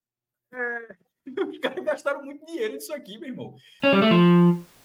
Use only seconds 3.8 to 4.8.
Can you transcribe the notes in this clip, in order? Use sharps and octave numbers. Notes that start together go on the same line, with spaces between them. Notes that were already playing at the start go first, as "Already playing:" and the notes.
C#4
G3
A3
F3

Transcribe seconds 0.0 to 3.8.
É... Os caras gastaram muito dinheiro nisso aqui, meu irmão.